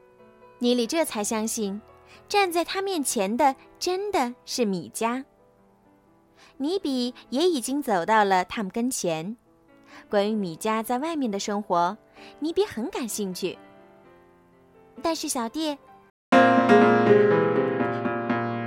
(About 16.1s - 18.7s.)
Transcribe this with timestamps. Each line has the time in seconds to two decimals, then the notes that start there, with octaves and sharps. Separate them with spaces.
16.32 A#2 A#3 C4
16.57 A#2
16.69 G#3 A#3
16.81 A#2
17.06 C3 G#3
17.31 E3
17.56 C3
17.80 A#2
18.05 A#2
18.30 A#2